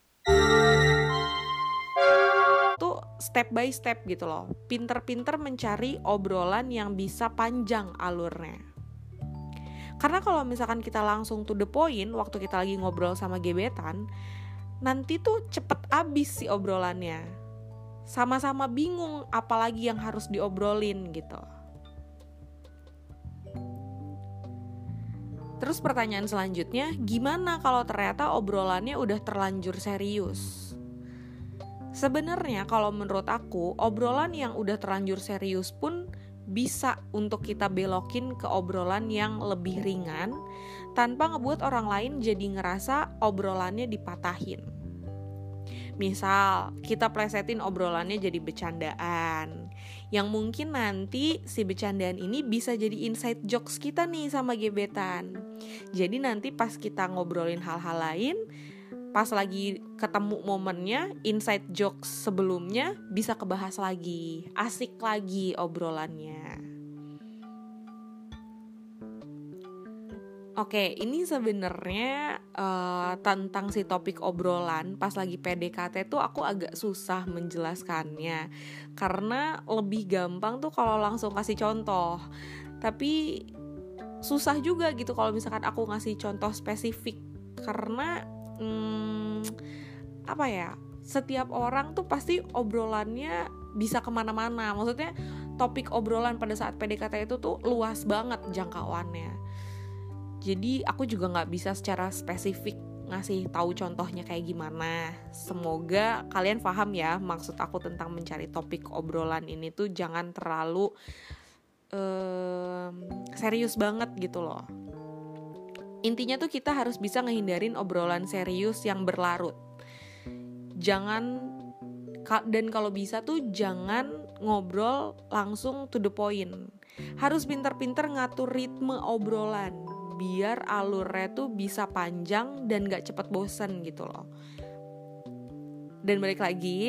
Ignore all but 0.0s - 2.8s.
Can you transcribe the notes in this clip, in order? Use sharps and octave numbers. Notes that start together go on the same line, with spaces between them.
D2 G4 A4 F5 A#6 B6
C6
G4 C#5 F5 G5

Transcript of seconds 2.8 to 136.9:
tuh step by step gitu loh. Pinter-pinter mencari obrolan yang bisa panjang alurnya. Karena kalau misalkan kita langsung to the point waktu kita lagi ngobrol sama gebetan, nanti tuh cepet abis si obrolannya. Sama-sama bingung apalagi yang harus diobrolin gitu. Terus pertanyaan selanjutnya, gimana kalau ternyata obrolannya udah terlanjur serius? Sebenarnya kalau menurut aku, obrolan yang udah terlanjur serius pun bisa untuk kita belokin ke obrolan yang lebih ringan tanpa ngebuat orang lain jadi ngerasa obrolannya dipatahin. Misal, kita plesetin obrolannya jadi bercandaan. Yang mungkin nanti si bercandaan ini bisa jadi inside jokes kita nih sama gebetan. Jadi nanti pas kita ngobrolin hal-hal lain, pas lagi ketemu momennya, inside jokes sebelumnya bisa kebahas lagi. Asik lagi obrolannya. Oke, ini sebenarnya uh, tentang si topik obrolan pas lagi PDKT tuh aku agak susah menjelaskannya karena lebih gampang tuh kalau langsung kasih contoh. Tapi susah juga gitu kalau misalkan aku ngasih contoh spesifik karena hmm, apa ya? Setiap orang tuh pasti obrolannya bisa ke mana-mana. Maksudnya topik obrolan pada saat PDKT itu tuh luas banget jangkauannya jadi aku juga nggak bisa secara spesifik ngasih tahu contohnya kayak gimana. Semoga kalian paham ya maksud aku tentang mencari topik obrolan ini tuh jangan terlalu um, serius banget gitu loh. Intinya tuh kita harus bisa ngehindarin obrolan serius yang berlarut. Jangan dan kalau bisa tuh jangan ngobrol langsung to the point. Harus pinter-pinter ngatur ritme obrolan biar alurnya tuh bisa panjang dan gak cepet bosen gitu loh dan balik lagi